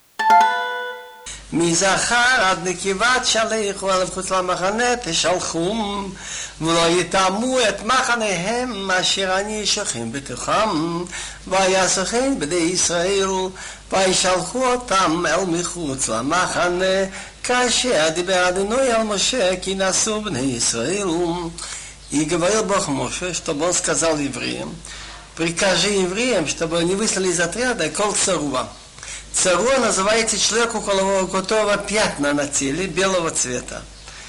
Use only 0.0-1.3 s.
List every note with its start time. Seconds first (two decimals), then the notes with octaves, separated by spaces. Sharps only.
0.19 A5
0.30 F5
0.41 B4